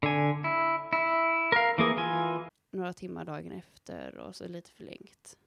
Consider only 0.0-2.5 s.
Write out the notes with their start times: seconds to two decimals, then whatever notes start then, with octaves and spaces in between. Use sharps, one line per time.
0.03 D3 G#5
0.44 E4
0.93 E4
1.52 A#4 F5
1.78 E3 A#3 G#4
1.97 E3 F4 G#5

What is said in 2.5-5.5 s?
några timmar dagen efter och så lite förlängt.